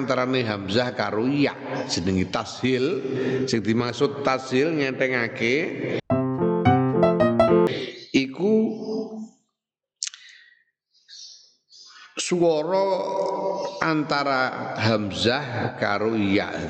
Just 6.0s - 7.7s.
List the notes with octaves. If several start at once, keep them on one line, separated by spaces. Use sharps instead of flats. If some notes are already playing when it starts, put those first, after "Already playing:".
C3 E5
F3 A3
C3 F#5
F3 A3
E5
A#2 D#5
E5
F3 A3